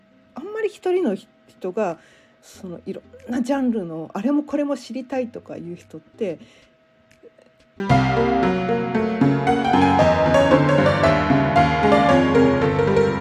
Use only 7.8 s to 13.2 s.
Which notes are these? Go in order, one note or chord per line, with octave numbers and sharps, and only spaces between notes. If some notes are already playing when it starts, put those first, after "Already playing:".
Already playing: G3
C2 F5
A#3
F#3
A#3
A3
C#3
A#3 F#5
G5
F#2
G#5
E2 D#5
E2
C#5
D3 C5
C#5
G2
D5
D#2 E5
C#3
D#2 F5
G#3
D5
F2 C#5
C3 A#4
G1 A4
A#4
G3
A#4